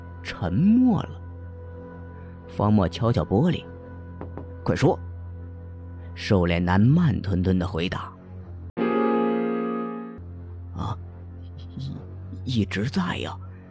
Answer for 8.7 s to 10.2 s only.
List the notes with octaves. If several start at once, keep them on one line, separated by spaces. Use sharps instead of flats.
F3 A#3 C#4 G4 G#4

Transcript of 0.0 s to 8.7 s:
沉默了。方墨敲敲玻璃：“快说。”瘦脸男慢吞吞的回答。